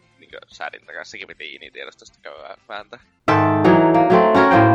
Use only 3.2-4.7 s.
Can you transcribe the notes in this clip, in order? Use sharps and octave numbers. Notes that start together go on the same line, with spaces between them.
G#2 D#3 A4 E5
E3 F#3 D#4
A#3
F#3 A3 C4
C#4 F#4 A#4 C#5
A2 A#3 C5 G5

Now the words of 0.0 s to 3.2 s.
niin säädintäkään, sekin piti initiedostosta käydä vääntää.